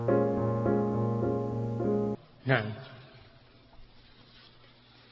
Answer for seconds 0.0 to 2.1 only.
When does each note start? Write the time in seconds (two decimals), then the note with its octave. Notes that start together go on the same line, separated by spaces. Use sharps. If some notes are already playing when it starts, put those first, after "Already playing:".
Already playing: A#2
0.08 G#3 C#4 F4
0.37 A#2
0.65 G#3 C#4 F4
0.93 A#2
1.22 G#3 C#4 F4
1.51 A#2
1.80 G#3 C#4 F4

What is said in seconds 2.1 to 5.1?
نعم.